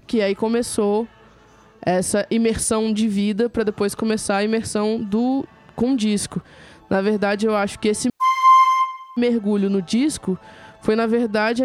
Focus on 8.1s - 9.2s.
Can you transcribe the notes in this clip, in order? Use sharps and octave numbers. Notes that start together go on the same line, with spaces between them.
C6